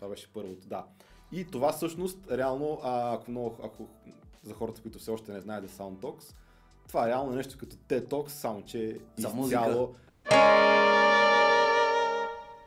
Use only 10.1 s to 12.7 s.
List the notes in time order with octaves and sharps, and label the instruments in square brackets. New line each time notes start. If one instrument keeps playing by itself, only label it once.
[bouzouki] G#3 C#4 [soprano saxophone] A#4 [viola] D5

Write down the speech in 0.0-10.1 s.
Това беше първото, да. И това всъщност, реално, а, ако, много, ако за хората, които все още не знаят за Soundtalks, това е реално нещо като TED Talks, само че За изцяло,